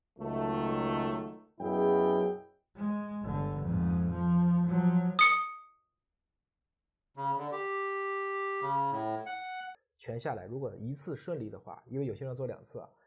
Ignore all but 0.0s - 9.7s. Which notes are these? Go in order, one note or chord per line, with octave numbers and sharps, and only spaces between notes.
C#2 D#3 F#3 A3
F#2 B2 E4 G#4 G5
G#3
G1 D3
F2 G#2
F3
F3 F#3
D#6 C#7
C#3
D3
G4
C#3
A2
F#5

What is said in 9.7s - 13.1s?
全下来，如果一次顺利的话，因为有些人做两次啊。